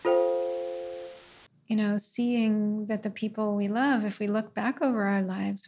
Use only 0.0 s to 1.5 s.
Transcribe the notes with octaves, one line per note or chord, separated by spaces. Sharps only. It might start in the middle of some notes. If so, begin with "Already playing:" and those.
F4 A4 C5 F5 G5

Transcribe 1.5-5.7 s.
you know, seeing that the people we love, if we look back over our lives,